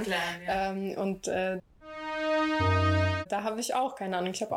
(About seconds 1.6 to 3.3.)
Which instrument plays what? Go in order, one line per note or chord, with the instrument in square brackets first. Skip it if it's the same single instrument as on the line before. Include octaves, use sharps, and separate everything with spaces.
[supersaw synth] D#4
[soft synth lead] F#2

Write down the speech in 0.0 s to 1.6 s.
Klar, ja. ähm, und äh,